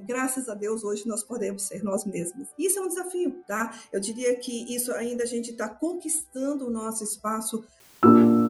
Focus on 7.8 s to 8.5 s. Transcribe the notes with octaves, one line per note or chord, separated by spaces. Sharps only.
A#2 A#3 D4 E6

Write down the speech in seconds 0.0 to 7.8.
Graças a Deus hoje nós podemos ser nós mesmos. Isso é um desafio, tá? Eu diria que isso ainda a gente está conquistando o nosso espaço